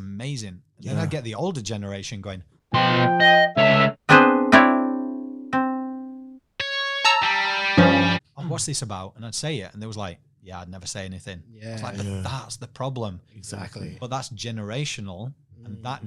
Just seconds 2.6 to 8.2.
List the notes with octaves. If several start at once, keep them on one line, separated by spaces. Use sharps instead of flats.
B2 F3 G5 C6
D#5
C#2 A4 C#5 E5
B3 C4 D4 G#4 B4 C5
C4 D4 E4 C#5 D5
C4
C#5
A5 A#5 E6
G3
G2 F3 C#4